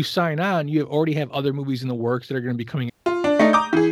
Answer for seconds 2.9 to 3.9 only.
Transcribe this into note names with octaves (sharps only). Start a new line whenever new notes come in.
F4
D4
A3 D4 D#4 D#5
A#5 D6 D#6 G6
E3 G#4